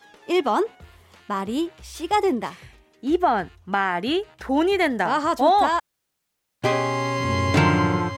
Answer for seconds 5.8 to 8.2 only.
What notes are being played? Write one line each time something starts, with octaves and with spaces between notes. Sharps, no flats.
B2 C#4 G4 G#4 C6
F#2 A2
D3 D#3 F3 F#3 A#4